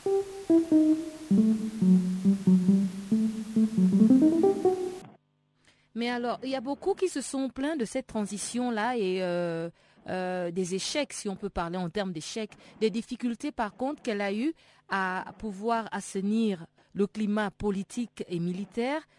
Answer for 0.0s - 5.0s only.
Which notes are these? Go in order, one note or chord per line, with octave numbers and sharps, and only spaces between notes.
G4
E4
D#4
G3
A3
F#3
G3
F#3
G3
A3
A3
F#3
G3
A3
C4
D#4
E4
G4
F#4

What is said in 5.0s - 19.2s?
Mais alors, il y a beaucoup qui se sont plaints de cette transition-là et euh, euh, des échecs, si on peut parler en termes d'échecs, des difficultés par contre qu'elle a eu à pouvoir assainir le climat politique et militaire,